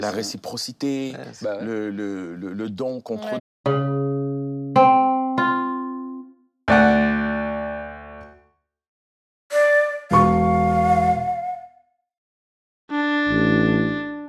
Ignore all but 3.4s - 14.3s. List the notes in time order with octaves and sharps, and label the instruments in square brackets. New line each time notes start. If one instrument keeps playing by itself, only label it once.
[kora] C#3
C4
F4
[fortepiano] D2 D5 F#5
[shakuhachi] D5
[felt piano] E1 C#6 [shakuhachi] F5
[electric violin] D4
[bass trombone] A1